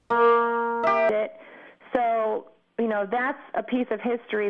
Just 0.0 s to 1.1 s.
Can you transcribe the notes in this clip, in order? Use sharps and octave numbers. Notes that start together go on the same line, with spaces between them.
A#3
G4 E5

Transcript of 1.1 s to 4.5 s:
it. So, you know, that's a piece of history